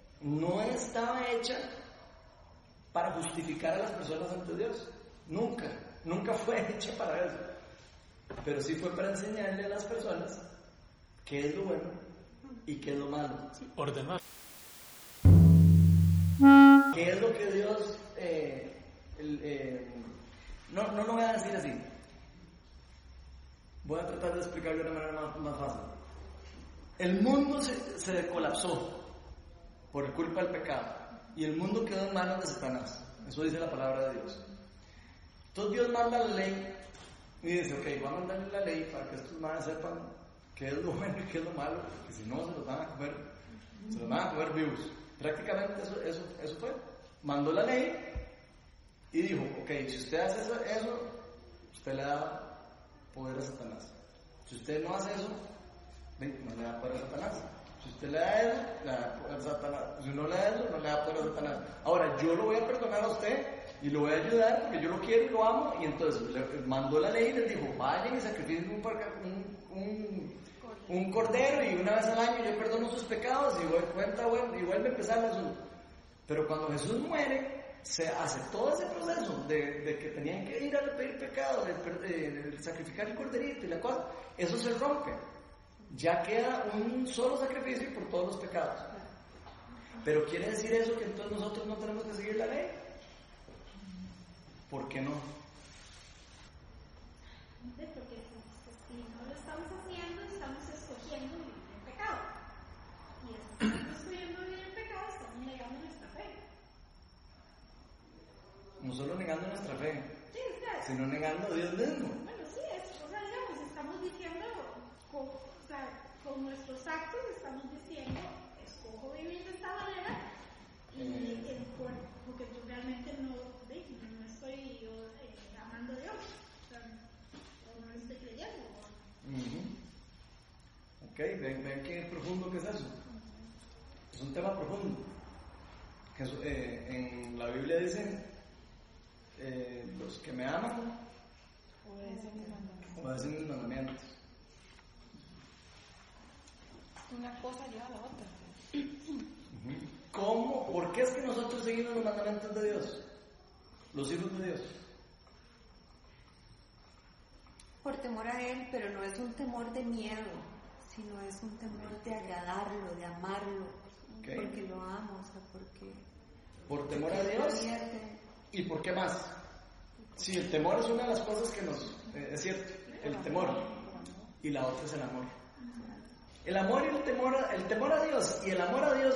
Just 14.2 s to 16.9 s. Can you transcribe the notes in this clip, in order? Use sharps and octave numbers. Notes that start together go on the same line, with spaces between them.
F#2 E3
C#4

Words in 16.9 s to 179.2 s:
¿Qué es lo que Dios... eh, el, eh, no, no lo voy a decir así. Voy a tratar de explicarlo de una manera más, más fácil. El mundo se, se colapsó por culpa del pecado y el mundo quedó en manos de Satanás. Eso dice la palabra de Dios. Entonces Dios manda la ley y dice, ok, voy a mandarle la ley para que estos madres sepan qué es lo bueno y qué es lo malo, porque si no se los van a comer, se los van a comer vivos. Prácticamente eso, eso, eso fue. Mandó la ley y dijo, ok, si usted hace eso, usted le da poder a Satanás. Si usted no hace eso, no le da poder a Satanás. Si usted le da eso, le da poder a Satanás. Si no le da eso, no le da poder a Satanás. Ahora, yo lo voy a perdonar a usted y lo voy a ayudar porque yo lo quiero y lo amo. Y entonces le mandó la ley y les dijo, vayan y sacrifiquen un, un, un, un cordero y una vez al año yo perdono sus pecados y voy cuenta vuelve a empezar el asunto. Pero cuando Jesús muere, se hace todo ese proceso de, que tenían que ir a pedir pecado, de, sacrificar el corderito y la cosa, eso se rompe. Ya queda un solo sacrificio por todos los pecados. Pero quiere decir eso que entonces nosotros no tenemos que seguir la ley. ¿Por qué no? Si no lo estamos haciendo, estamos escogiendo vivir en pecado. Y estamos escogiendo vivir en pecado, estamos negando nuestra fe. No solo negando nuestra fe, Sí, sino negando a Dios mismo. Bueno, sí, es, o sea, digamos, estamos diciendo, con, o sea, con nuestros actos estamos diciendo, escojo vivir de esta manera y Eh. por- porque yo realmente no, no estoy yo, eh, amando a Dios, o sea, o no estoy creyendo. Ok, ven, ven qué profundo que es eso. Es un tema profundo. Jesús- eh, en la Biblia dice, eh, los que me aman Obedecen mis mandamientos. obedecen mis mandamientos. Una cosa lleva a la otra. ¿Cómo? ¿Por qué es que nosotros seguimos los mandamientos de Dios? Los hijos de Dios. Por temor a Él, pero no es un temor de miedo, sino es un temor de agradarlo, de amarlo, porque lo amo, o sea, porque... Por temor a Dios. ¿Y por qué más? Sí, el temor es una de las cosas que nos... eh, es cierto, el temor. Y la otra es el amor. El amor y el temor, a- el temor a Dios y el amor a Dios